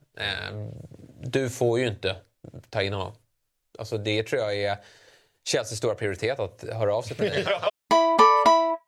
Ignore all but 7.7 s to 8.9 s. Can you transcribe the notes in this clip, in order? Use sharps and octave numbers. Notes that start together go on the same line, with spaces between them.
E4 B5
A4 D5 B5
E4 B5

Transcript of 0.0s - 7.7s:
Eh, du får ju inte ta in honom. Alltså det tror jag är Chelseas stora prioritet att höra av sig till dig